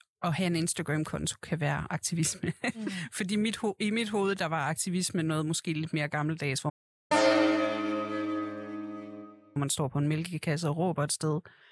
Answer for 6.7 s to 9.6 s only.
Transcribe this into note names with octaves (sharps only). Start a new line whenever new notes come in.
G#2 D4